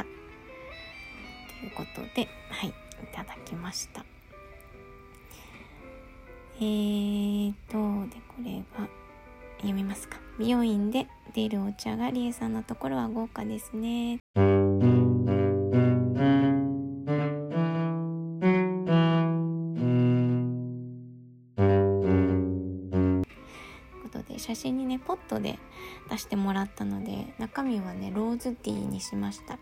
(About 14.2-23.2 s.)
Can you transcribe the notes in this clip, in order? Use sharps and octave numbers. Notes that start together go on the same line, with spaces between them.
G2
B2
G2
B2
C#3
D3
E3
F#3
E3
B2
G2
F#2
F#2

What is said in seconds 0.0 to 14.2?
ということではいいただきました。えーとでこれは読みますか。美容院で出るお茶がりえさんのところは豪華ですね。